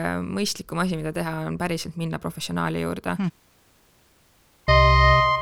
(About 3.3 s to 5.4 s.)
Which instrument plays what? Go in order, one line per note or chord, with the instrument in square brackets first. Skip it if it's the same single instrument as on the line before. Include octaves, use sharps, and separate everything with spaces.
[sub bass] C2 [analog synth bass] C3 [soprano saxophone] D#5 [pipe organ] C6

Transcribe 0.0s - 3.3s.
mõistlikum asi, mida teha, on päriselt minna professionaali juurde mm.